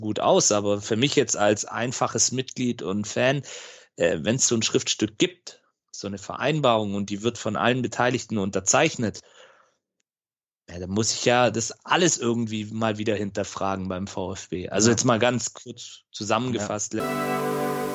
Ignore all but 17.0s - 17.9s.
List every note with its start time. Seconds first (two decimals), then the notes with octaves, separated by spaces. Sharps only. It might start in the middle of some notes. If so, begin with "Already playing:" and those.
Already playing: D3 G3 B3 E5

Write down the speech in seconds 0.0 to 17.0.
gut aus, aber für mich jetzt als einfaches Mitglied und Fan, äh, wenn es so ein Schriftstück gibt, so eine Vereinbarung und die wird von allen Beteiligten unterzeichnet, ja, dann muss ich ja das alles irgendwie mal wieder hinterfragen beim VfB. Also jetzt mal ganz kurz zusammengefasst, ja.